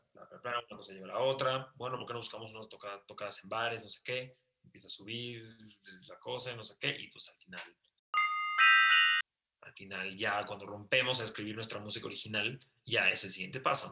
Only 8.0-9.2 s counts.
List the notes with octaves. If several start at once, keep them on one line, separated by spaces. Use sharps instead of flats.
D#6 C7
E6 G6 A#6 B6 D#7 F7
F#6 A#6 D#7 F7 F#7